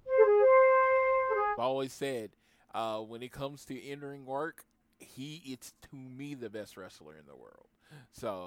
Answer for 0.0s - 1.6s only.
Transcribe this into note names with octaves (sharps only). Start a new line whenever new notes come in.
C5
A4
G#4
C5
A4
G#4